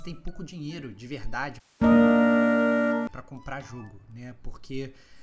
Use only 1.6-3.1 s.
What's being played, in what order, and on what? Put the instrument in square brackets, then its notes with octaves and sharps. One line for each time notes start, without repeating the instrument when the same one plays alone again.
[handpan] A#3 D#5 [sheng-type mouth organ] D4 A#4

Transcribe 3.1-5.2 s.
para comprar jogo, né? Porque